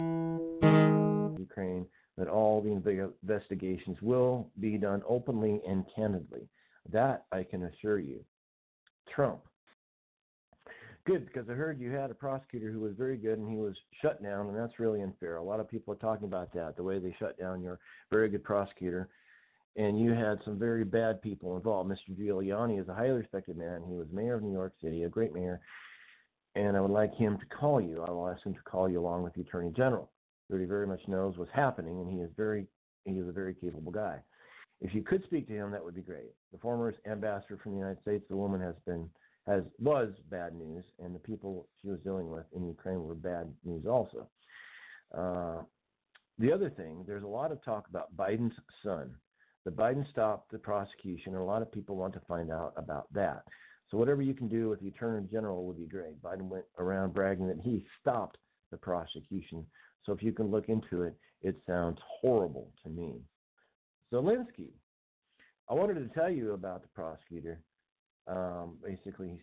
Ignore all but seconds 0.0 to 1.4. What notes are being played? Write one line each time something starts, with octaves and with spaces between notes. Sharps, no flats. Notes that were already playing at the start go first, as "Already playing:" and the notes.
Already playing: E3
D#3 G#3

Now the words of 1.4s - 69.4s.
Ukraine that all the investigations will be done openly and candidly. That I can assure you. Trump. Good, because I heard you had a prosecutor who was very good and he was shut down, and that's really unfair. A lot of people are talking about that, the way they shut down your very good prosecutor. And you had some very bad people involved. Mr. Giuliani is a highly respected man. He was mayor of New York City, a great mayor. And I would like him to call you. I will ask him to call you along with the Attorney General. He very much knows what's happening, and he is very he is a very capable guy. If you could speak to him, that would be great. The former ambassador from the United States, the woman has been has was bad news, and the people she was dealing with in Ukraine were bad news also. Uh, the other thing, there's a lot of talk about Biden's son. The Biden stopped the prosecution, and a lot of people want to find out about that. So whatever you can do with the Attorney General would be great. Biden went around bragging that he stopped the prosecution. So if you can look into it, it sounds horrible to me. Zelensky, I wanted to tell you about the prosecutor. Um, basically,